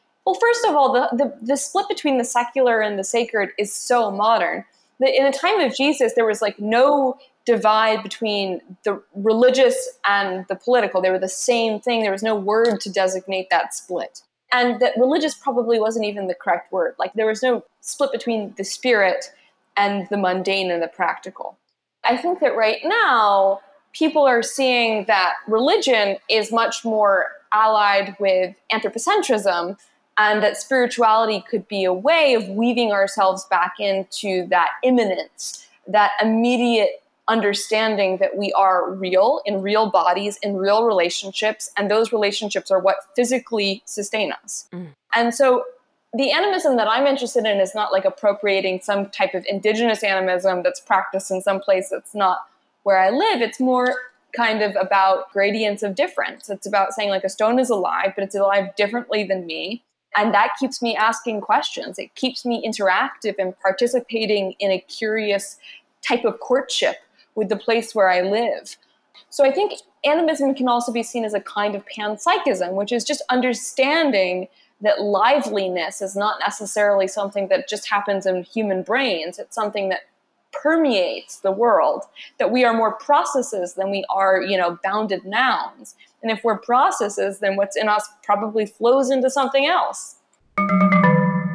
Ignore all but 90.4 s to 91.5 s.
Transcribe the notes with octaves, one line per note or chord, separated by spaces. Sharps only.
G3
F#3
G3
F3
D#3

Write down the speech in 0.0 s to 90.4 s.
well, first of all, the, the, the split between the secular and the sacred is so modern. That in the time of Jesus, there was like no divide between the religious and the political. They were the same thing. There was no word to designate that split and that religious probably wasn't even the correct word. Like there was no split between the spirit and the mundane and the practical. I think that right now, people are seeing that religion is much more allied with anthropocentrism and that spirituality could be a way of weaving ourselves back into that immanence, that immediate understanding that we are real in real bodies in real relationships and those relationships are what physically sustain us. Mm. and so the animism that i'm interested in is not like appropriating some type of indigenous animism that's practiced in some place that's not where i live. It's more kind of about gradients of difference. It's about saying like a stone is alive but it's alive differently than me. And that keeps me asking questions. It keeps me interactive and participating in a curious type of courtship with the place where I live. So I think animism can also be seen as a kind of panpsychism, which is just understanding that liveliness is not necessarily something that just happens in human brains. It's something that permeates the world, that we are more processes than we are, you know, bounded nouns. And if we're processes, then what's in us probably flows into something else.